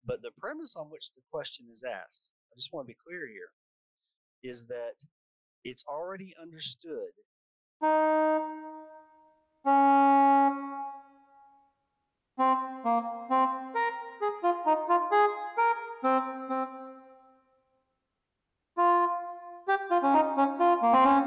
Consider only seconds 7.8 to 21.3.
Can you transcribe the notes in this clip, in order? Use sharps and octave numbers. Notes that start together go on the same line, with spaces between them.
D#4
C#4
C4
A#3
C4
A#4
G#4
F4
D#4
F4
G#4
A#4
C4
C4
F4
G4
F4
C#4
D#4
C#4
F4
A#3
C4
C#4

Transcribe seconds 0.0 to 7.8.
But the premise on which the question is asked, I just want to be clear here, is that it's already understood